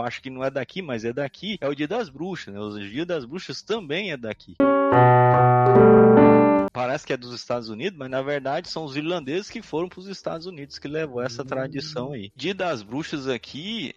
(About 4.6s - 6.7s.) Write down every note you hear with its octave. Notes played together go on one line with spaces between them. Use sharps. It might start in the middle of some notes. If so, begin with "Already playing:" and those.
Already playing: C#4 G4
B2
B2
G4
G3 A3 A4
D4